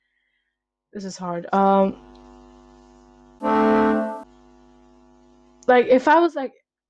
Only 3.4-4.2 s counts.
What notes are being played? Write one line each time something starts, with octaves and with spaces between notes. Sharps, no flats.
A3 C4 D4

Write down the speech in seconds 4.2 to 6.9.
like if I was like,